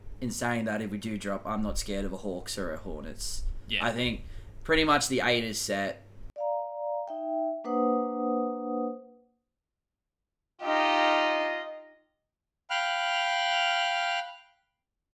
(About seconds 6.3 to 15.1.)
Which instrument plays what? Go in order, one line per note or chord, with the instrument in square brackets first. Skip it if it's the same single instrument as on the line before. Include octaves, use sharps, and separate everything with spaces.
[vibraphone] D5 F5 A#5
D#4 E5 G5
A#3 D4 B4 C5 F#5 D#6
[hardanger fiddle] D#4 G4 [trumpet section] F4 D#5
[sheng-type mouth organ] F5 G5 B5 F6 F#6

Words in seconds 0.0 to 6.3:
in saying that, if we do drop, I'm not scared of a Hawks or a Hornets. Yeah. I think pretty much the eight is set.